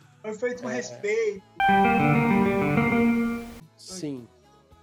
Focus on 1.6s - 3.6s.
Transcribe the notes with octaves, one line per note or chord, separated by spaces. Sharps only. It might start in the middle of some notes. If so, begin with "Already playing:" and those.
Already playing: G5
G3
A#3
D3
A#3
G3
G3
D3
A#3
A#3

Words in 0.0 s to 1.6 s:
foi feito com É. respeito.